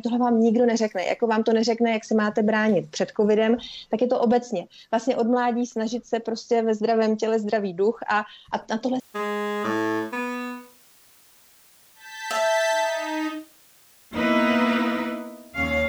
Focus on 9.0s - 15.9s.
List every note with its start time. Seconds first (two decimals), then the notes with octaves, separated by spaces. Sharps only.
9.15 G#3
9.64 A2
10.13 B3
11.95 A5 G6 B6
12.31 E5
12.71 D#4
14.12 A#3 B3 D#4 E4 B4
15.55 D#2 C#4 F5